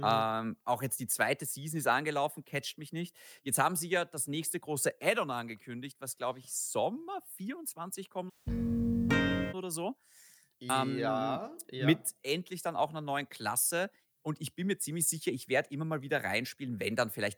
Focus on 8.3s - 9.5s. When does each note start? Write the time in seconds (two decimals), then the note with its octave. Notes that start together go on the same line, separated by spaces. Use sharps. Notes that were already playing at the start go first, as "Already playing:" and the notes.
8.47 F#1 G#2 F#3 A#3
9.10 C#3 C#4 D#4 A#4 C5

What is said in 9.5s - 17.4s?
oder so. Ähm, ja, ja. Mit endlich dann auch einer neuen Klasse. Und ich bin mir ziemlich sicher, ich werde immer mal wieder reinspielen, wenn dann vielleicht